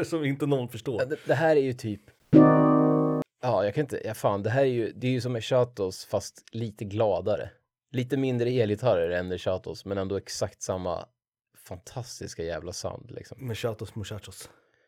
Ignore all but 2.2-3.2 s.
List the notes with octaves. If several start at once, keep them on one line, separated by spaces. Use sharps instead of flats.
D#3 C4 D#4 F#4 D5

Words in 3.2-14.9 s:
ja jag kan inte, ja fan det här är ju, det är ju som med Chatos fast lite gladare. Lite mindre elgitarrer än med Chatos men ändå exakt samma fantastiska jävla sound liksom. Med chatos muchachos.